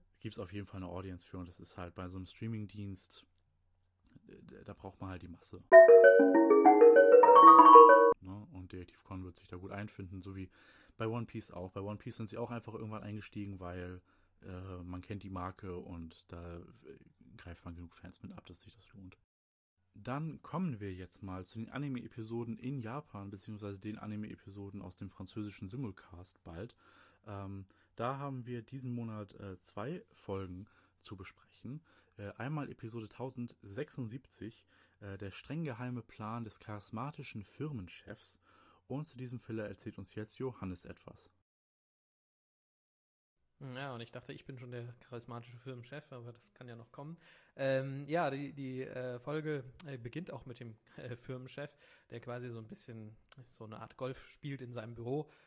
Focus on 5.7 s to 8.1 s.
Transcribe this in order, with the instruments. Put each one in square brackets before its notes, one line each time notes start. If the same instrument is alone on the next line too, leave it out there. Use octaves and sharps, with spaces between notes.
[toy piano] F#4 E5
A#4
C#5
C#4
E4
G#4
D#4 F#5
A#4
C#5
B4
B4 A#5
C#6
E4 D#6
D#4 B5
C#6
A#4 B5
C#5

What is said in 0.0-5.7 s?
gibt es auf jeden Fall eine Audience für und das ist halt bei so einem Streamingdienst da braucht man halt die Masse.